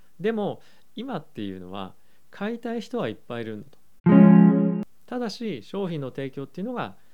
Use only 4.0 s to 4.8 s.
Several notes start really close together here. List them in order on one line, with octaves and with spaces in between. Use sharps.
F3 G#3 C#4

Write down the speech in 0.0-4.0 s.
でも今っていうのは買いたい人はいっぱいいるんだと。